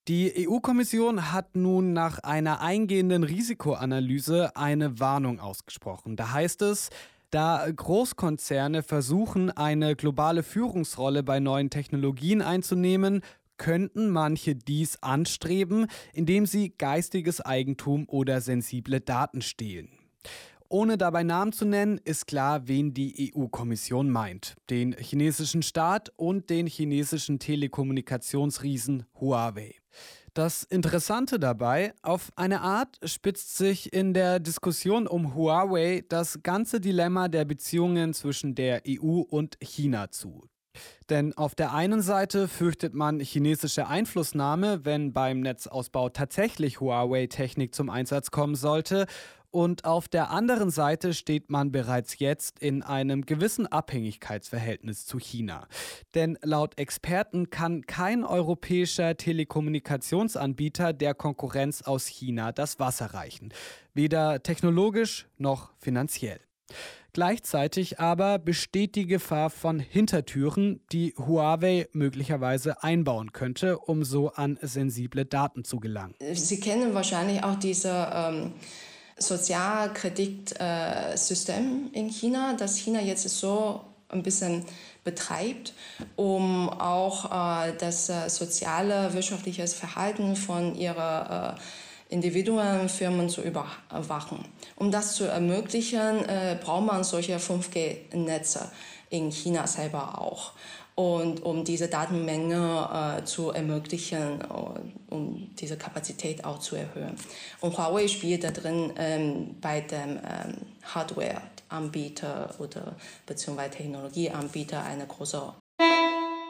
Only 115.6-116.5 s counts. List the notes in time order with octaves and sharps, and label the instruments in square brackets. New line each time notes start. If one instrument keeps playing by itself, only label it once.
[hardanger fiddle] E4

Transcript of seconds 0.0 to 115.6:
Die EU-Kommission hat nun nach einer eingehenden Risikoanalyse eine Warnung ausgesprochen. Da heißt es, da Großkonzerne versuchen, eine globale Führungsrolle bei neuen Technologien einzunehmen, könnten manche dies anstreben, indem sie geistiges Eigentum oder sensible Daten stehlen. Ohne dabei Namen zu nennen, ist klar, wen die EU-Kommission meint. Den chinesischen Staat und den chinesischen Telekommunikationsriesen Huawei. Das Interessante dabei, auf eine Art spitzt sich in der Diskussion um Huawei das ganze Dilemma der Beziehungen zwischen der EU und China zu. Denn auf der einen Seite fürchtet man chinesische Einflussnahme, wenn beim Netzausbau tatsächlich Huawei-Technik zum Einsatz kommen sollte. Und auf der anderen Seite steht man bereits jetzt in einem gewissen Abhängigkeitsverhältnis zu China. Denn laut Experten kann kein europäischer Telekommunikationsanbieter der Konkurrenz aus China das Wasser reichen. Weder technologisch noch finanziell. Gleichzeitig aber besteht die Gefahr von Hintertüren, die Huawei möglicherweise einbauen könnte, um so an sensible Daten zu gelangen. Sie kennen wahrscheinlich auch diese ähm Sozialkreditsystem in China, das China jetzt so ein bisschen betreibt, um auch äh, das äh, soziale, wirtschaftliche Verhalten von ihren äh, Individuen, Firmen zu überwachen. Um das zu ermöglichen, äh, braucht man solche 5G-Netze in China selber auch. Und um diese Datenmenge äh, zu ermöglichen, uh, um diese Kapazität auch zu erhöhen. Und Huawei spielt da drin ähm, bei dem ähm, Hardware-Anbieter oder beziehungsweise Technologieanbieter eine große